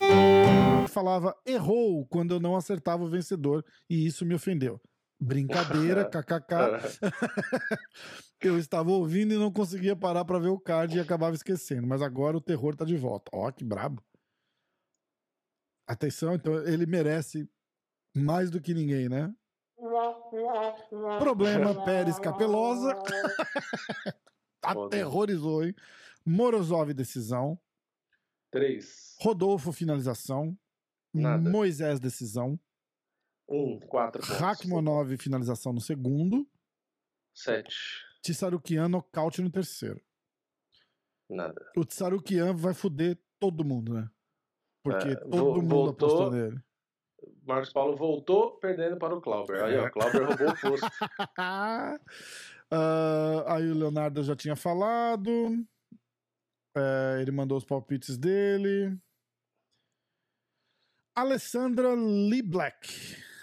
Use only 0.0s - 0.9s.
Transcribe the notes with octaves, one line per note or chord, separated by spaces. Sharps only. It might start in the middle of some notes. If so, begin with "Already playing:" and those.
Already playing: G4
G2 G3
E2 C3 G3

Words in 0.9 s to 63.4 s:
falava errou quando eu não acertava o vencedor e isso me ofendeu. Brincadeira, kkk. eu estava ouvindo e não conseguia parar para ver o card e acabava esquecendo. Mas agora o terror tá de volta. Ó, que brabo. Atenção, então ele merece mais do que ninguém, né? Problema Pérez Capelosa. Aterrorizou, hein? Morozov, decisão. Três. Rodolfo, finalização. Nada. Moisés, decisão. Um, quatro pontos. Hakmonov, finalização no segundo. Sete. Tissarukian, nocaute no terceiro. Nada. O Tissarukian vai foder todo mundo, né? Porque É, todo mundo voltou. apostou nele. Marcos Paulo voltou perdendo para o Clauber. Aí, ó, É. o Clauber roubou o posto. Ah, aí o Leonardo já tinha falado. É, ele mandou os palpites dele. Alessandra Lee Black.